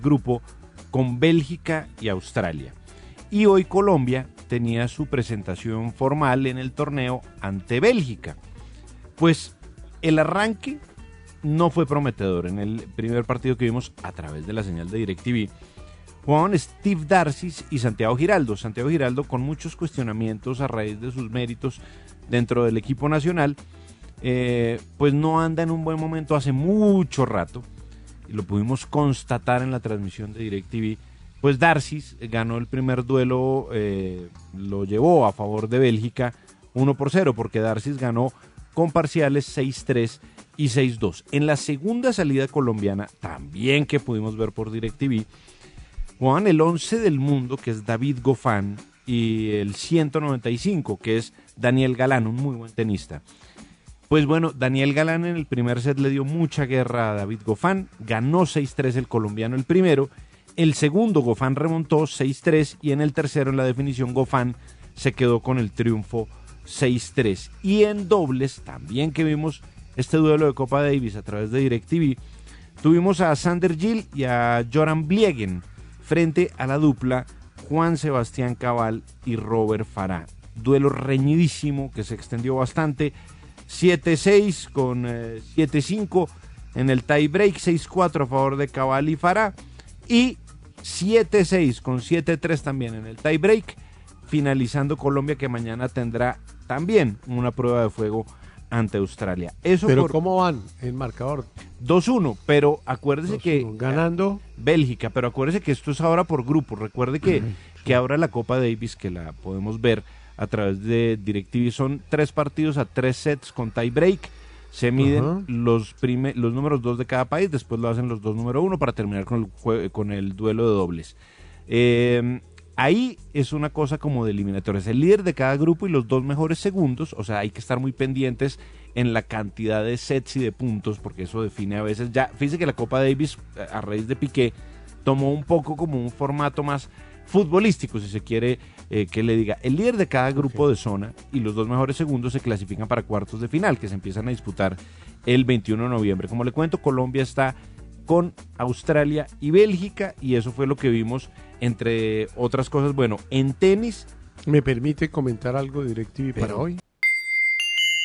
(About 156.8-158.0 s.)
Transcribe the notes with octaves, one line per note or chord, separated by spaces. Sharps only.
C7
F7
F#7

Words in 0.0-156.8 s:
grupo con Bélgica y Australia. Y hoy Colombia tenía su presentación formal en el torneo ante Bélgica. Pues el arranque no fue prometedor. En el primer partido que vimos a través de la señal de DirecTV, jugaban Steve Darcy y Santiago Giraldo. Santiago Giraldo con muchos cuestionamientos a raíz de sus méritos dentro del equipo nacional, eh, pues no anda en un buen momento hace mucho rato. Y lo pudimos constatar en la transmisión de DirecTV. Pues Darcy ganó el primer duelo, eh, lo llevó a favor de Bélgica 1 por 0, porque Darcy ganó con parciales 6-3 y 6-2. En la segunda salida colombiana, también que pudimos ver por DirecTV, juegan el 11 del mundo, que es David Goffin, y el 195, que es Daniel Galán, un muy buen tenista. Pues bueno, Daniel Galán en el primer set le dio mucha guerra a David Goffin, ganó 6-3 el colombiano el primero, el segundo Goffin remontó 6-3 y en el tercero en la definición Goffin se quedó con el triunfo 6-3. Y en dobles, también que vimos este duelo de Copa Davis a través de DirecTV, tuvimos a Sander Gil y a Joran Bliegen frente a la dupla Juan Sebastián Cabal y Robert Farah. Duelo reñidísimo que se extendió bastante. 7-6 con eh, 7-5 en el tie break 6-4 a favor de Cabal y Farah y 7-6 con 7-3 también en el tie break, finalizando Colombia que mañana tendrá también una prueba de fuego ante Australia. Eso Pero por ¿cómo van en marcador? 2-1, pero acuérdese que ganando Bélgica, pero acuérdese que esto es ahora por grupos. Recuerde que, que ahora la Copa Davis, que la podemos ver a través de DirecTV, son tres partidos a tres sets con tie break. Se miden los, prime- los números dos de cada país, después lo hacen los dos número uno para terminar con el, con el duelo de dobles. Eh, ahí es una cosa como de eliminatorias. El líder de cada grupo y los dos mejores segundos, o sea, hay que estar muy pendientes en la cantidad de sets y de puntos, porque eso define a veces ya. Fíjese que la Copa Davis, a a raíz de Piqué, tomó un poco como un formato más futbolístico, si se quiere eh, que le diga. El líder de cada grupo de zona y los dos mejores segundos se clasifican para cuartos de final, que se empiezan a disputar el 21 de noviembre. Como le cuento, Colombia está con Australia y Bélgica y eso fue lo que vimos entre otras cosas. Bueno, en tenis ¿Me permite comentar algo de DirecTV para Pero- hoy?